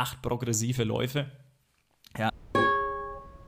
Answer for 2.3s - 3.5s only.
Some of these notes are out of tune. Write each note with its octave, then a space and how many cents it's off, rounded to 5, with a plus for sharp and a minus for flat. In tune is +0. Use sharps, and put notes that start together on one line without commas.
G#4 -35 C#5 -10